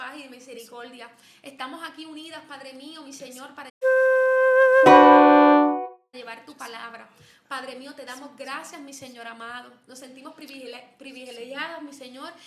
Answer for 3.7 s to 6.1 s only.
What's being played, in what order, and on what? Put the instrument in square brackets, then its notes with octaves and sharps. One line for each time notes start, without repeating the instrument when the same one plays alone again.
[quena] C5
[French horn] D4 [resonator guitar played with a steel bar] F#4 B4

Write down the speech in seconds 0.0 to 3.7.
paz y de misericordia, estamos aquí unidas, Padre mío, mi Señor, para